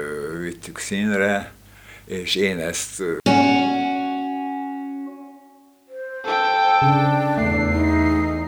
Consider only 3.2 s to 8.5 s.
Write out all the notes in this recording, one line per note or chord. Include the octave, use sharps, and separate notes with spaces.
C#4 F#4
C5
A4 G5
C#3 D4
E2 A3 C7
D#4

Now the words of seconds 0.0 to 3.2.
vittük színre, és én ezt